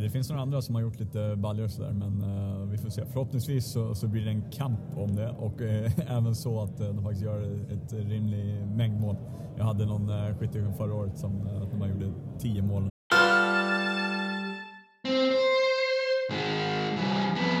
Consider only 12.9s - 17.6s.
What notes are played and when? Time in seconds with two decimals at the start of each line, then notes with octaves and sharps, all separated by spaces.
13.12 G3 F4 A4 B4 F#5 A5 F6
15.05 C4
15.31 C5
16.30 D#3 G#3
16.96 E3 G3
17.35 F2 B3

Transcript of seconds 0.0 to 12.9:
Det finns några andra som har gjort lite baljor och sådär, men eh, vi får se. Förhoppningsvis så, så blir det en kamp om det och eh, även så att eh, de faktiskt gör ett rimlig mängd mål. Jag hade någon eh, skyttekung förra året som eh, att man gjorde 10 mål eller